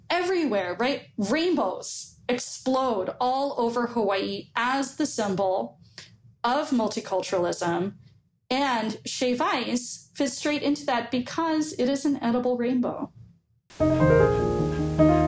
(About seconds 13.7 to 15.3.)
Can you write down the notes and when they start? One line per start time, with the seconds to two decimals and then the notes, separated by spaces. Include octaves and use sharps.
13.80 F1 D#4
13.90 D#4
14.00 D#2 D#3 C5
14.10 A#4
14.20 A#1 G#4
14.39 A#2 F3
14.58 D#2
14.79 D#3
14.98 D#2 D#4
15.09 F4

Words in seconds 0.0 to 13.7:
everywhere, right? Rainbows explode all over Hawaii as the symbol of multiculturalism And shave ice fits straight into that because it is an edible rainbow.